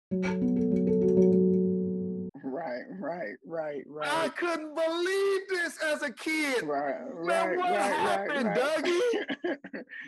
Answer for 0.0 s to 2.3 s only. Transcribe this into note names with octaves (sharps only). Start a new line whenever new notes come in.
F#3
A4
B3
A4
F#3
A4
F#4
F#3
F#3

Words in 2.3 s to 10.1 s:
Right, right, right, right. I couldn't believe this as a kid. Right, right. what right, happened, right, Dougie?